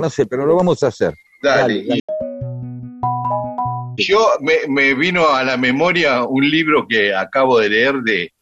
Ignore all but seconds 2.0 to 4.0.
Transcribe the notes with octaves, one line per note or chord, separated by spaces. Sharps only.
D#5
B3 C#5
B2
B3
B3
B2 F#5 B5
B3 B5
D#5 G#5
B3
F#5 B5
B2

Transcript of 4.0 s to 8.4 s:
y yo me, me vino a la memoria un libro que acabo de leer de